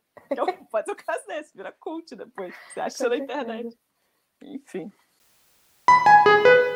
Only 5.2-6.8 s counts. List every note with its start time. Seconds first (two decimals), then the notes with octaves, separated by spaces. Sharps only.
5.88 B5
6.06 G#5
6.26 G#4
6.45 B4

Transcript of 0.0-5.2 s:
Então, pode ser o caso desse, virar cult depois. Você acha na internet. Enfim,